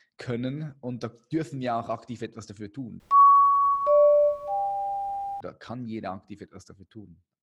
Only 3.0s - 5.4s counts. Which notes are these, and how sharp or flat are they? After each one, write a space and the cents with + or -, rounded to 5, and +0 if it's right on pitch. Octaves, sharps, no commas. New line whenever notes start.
C#6 +20
D5 +0
G5 +30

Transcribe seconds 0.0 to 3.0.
können. Und da dürfen wir auch aktiv etwas dafür tun.